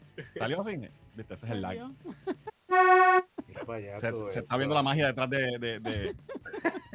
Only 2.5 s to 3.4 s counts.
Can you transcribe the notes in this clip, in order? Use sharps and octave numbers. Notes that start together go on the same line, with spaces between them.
F#4